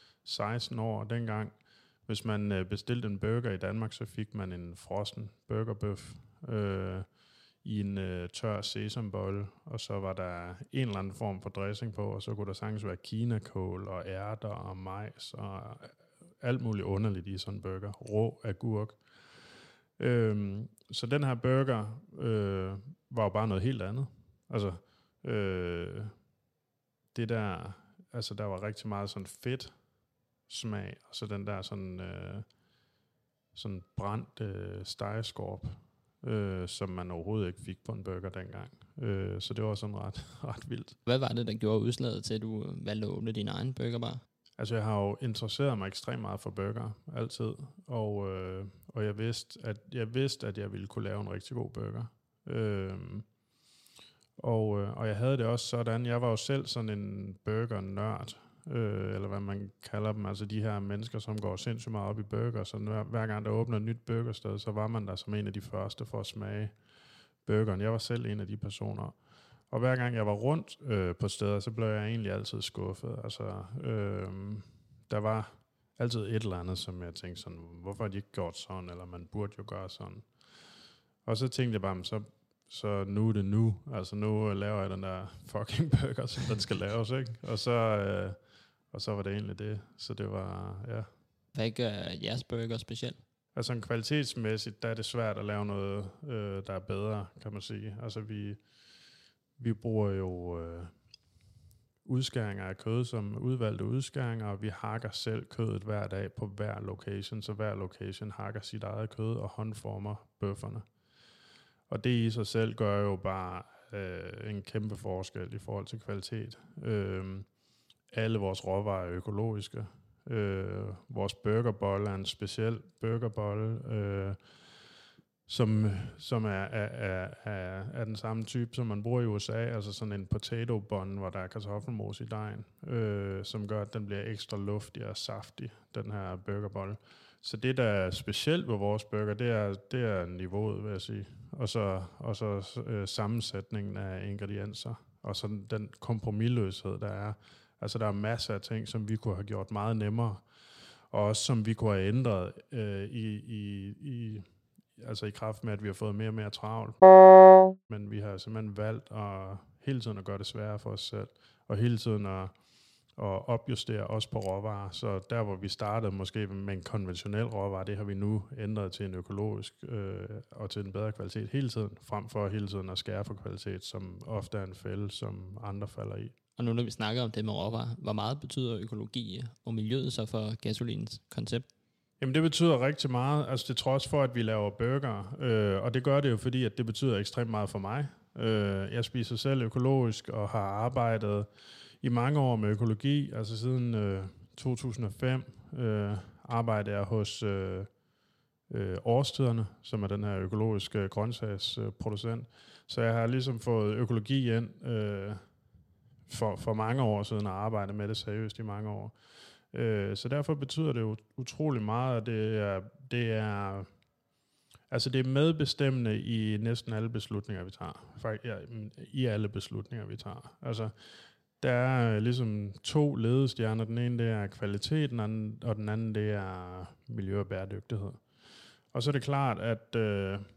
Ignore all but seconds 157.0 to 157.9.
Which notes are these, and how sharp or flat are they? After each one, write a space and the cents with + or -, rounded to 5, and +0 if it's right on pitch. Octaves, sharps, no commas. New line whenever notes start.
F#3 +30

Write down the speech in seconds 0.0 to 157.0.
16 år dengang. Hvis man øh, bestilte en burger i Danmark, så fik man en frossen burgerbøf øh, i en øh, tør sesambolle, og så var der en eller anden form for dressing på, og så kunne der sagtens være kinakål og ærter og majs og øh, alt muligt underligt i sådan en burger. Rå agurk. Øhm, så den her burger øh, var jo bare noget helt andet. Altså, øh, det der, altså der var rigtig meget sådan fedt smag, og så den der sådan, øh, sådan brændt øh, stegeskorp, øh, som man overhovedet ikke fik på en burger dengang. Øh, så det var sådan ret, ret vildt. Hvad var det, der gjorde udslaget til, at du valgte at åbne din egen burgerbar? Altså, jeg har jo interesseret mig ekstremt meget for burger, altid. Og, øh, og jeg, vidste, at, jeg vidste, at jeg ville kunne lave en rigtig god burger. Øh, og, øh, og jeg havde det også sådan, jeg var jo selv sådan en burger-nørd, øh, eller hvad man kalder dem, altså de her mennesker, som går sindssygt meget op i burger, så hver, hver gang der åbner et nyt burgersted, så var man der som en af de første for at smage burgeren. Jeg var selv en af de personer. Og hver gang jeg var rundt øh, på steder, så blev jeg egentlig altid skuffet. Altså, øh, der var altid et eller andet, som jeg tænkte sådan, hvorfor har de ikke gjort sådan, eller man burde jo gøre sådan. Og så tænkte jeg bare, så så nu er det nu. Altså nu laver jeg den der fucking burger, som den skal laves, ikke? Og så, øh, og så var det egentlig det. Så det var, ja. Hvad gør jeres burger specielt? Altså en kvalitetsmæssigt, der er det svært at lave noget, øh, der er bedre, kan man sige. Altså vi, vi bruger jo øh, udskæringer af kød som udvalgte udskæringer, og vi hakker selv kødet hver dag på hver location, så hver location hakker sit eget kød og håndformer bøfferne. Og det i sig selv gør jo bare øh, en kæmpe forskel i forhold til kvalitet. Øh, alle vores råvarer er økologiske. Øh, vores burgerbolle er en speciel burgerbolle, øh, som, som er, er, er, er, er den samme type, som man bruger i USA, altså sådan en potato bun, hvor der er kartoffelmos i dejen, øh, som gør, at den bliver ekstra luftig og saftig, den her burgerbolle. Så det, der er specielt ved vores burger, det er, det er niveauet, vil jeg sige. Og så, og så øh, sammensætningen af ingredienser. Og så den kompromilløshed, der er. Altså, der er masser af ting, som vi kunne have gjort meget nemmere. Og også som vi kunne have ændret øh, i, i, i, altså i kraft med, at vi har fået mere og mere travlt.